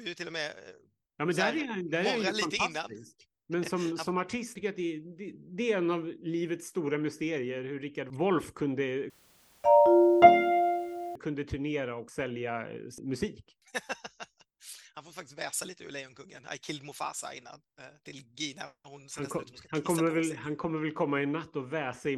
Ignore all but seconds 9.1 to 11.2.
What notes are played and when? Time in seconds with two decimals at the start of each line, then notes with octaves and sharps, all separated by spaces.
9.64 D5 F5 A#5
9.86 F4
10.22 F5